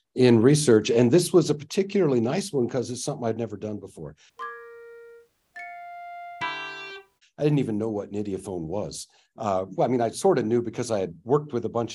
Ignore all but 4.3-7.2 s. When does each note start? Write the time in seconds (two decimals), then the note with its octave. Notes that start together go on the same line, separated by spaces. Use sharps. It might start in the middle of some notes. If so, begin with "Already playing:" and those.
4.39 A#4 C6 D6 G#6
5.56 F5 A6 C#7
6.41 D3 E4 G4 B5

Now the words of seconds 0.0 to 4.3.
in research. And this was a particularly nice one because it's something I'd never done before.